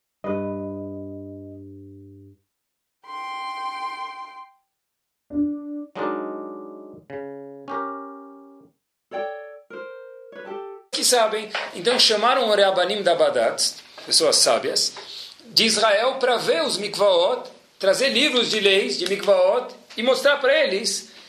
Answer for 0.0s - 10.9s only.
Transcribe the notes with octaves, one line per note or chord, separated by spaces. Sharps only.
G2 B4 D#5
G5 C6
D4
F#3 G#3 D4 D#4 A#4 D5
C#3
C#4 G4 A#4
A4 C#5 D5 G5
A#4 C5
B4 C#5
G4 A4 A5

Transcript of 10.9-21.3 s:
que sabem. Então chamaram o Reabanim da Badat, pessoas sábias, de Israel para ver os mikvaot, trazer livros de leis de mikvaot e mostrar para eles